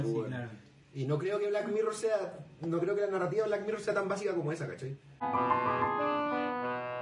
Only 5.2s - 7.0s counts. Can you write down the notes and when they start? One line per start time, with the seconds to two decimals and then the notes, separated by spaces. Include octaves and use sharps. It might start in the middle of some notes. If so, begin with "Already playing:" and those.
Already playing: B3 F5 G#5 A5 B5
5.33 B2 B5 D6
5.50 A5 C6
5.66 G#4 B5 D6
5.77 D6
5.81 A5 C6
5.98 D4
6.30 B3
6.61 B2